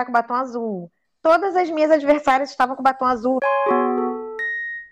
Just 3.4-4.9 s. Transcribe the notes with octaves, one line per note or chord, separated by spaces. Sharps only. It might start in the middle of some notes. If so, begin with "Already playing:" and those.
C#5 G#5 C6
B3 F#4 G#4
A4
A#6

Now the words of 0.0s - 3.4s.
com batom azul. Todas as minhas adversárias estavam com batom azul